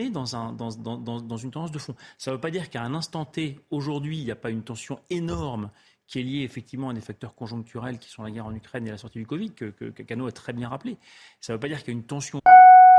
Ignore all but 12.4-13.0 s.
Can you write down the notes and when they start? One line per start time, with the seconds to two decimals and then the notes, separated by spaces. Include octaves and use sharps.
12.46 F#5